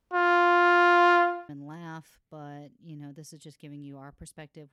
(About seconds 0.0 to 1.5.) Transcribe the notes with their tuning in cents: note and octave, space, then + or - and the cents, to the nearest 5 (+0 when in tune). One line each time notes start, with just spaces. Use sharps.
F4 +5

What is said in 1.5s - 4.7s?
and laugh, but you know, this is just giving you our perspective.